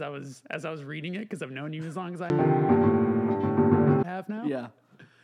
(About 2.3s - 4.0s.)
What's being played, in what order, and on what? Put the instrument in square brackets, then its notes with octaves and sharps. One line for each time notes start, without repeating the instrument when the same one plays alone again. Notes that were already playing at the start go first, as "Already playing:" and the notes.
Already playing: [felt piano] D3 F3
C3 D#3
G2 A#2
A2
G2
A2
G2 A#2
A#2 D3
A2 C3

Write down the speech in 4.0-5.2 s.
have now. Yeah.